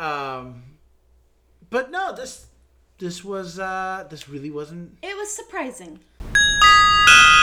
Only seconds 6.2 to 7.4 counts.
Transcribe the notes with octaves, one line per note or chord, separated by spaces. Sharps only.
G#6
D#6 B6
F6 F#6 D#7 E7 G7